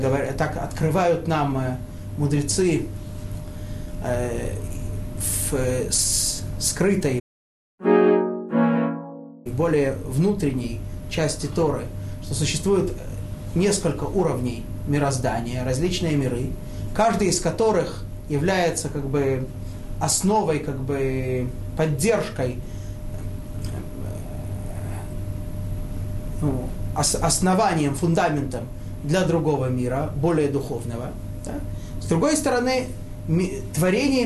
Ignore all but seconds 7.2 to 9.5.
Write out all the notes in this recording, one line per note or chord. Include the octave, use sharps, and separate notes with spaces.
F#3 A#3 D#4 G#4
E3 A#3 C#4